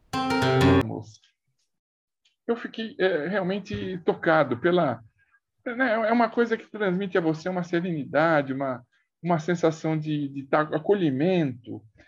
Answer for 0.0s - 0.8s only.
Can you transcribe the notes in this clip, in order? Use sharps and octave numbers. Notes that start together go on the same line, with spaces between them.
C4
A#4
C3
F#2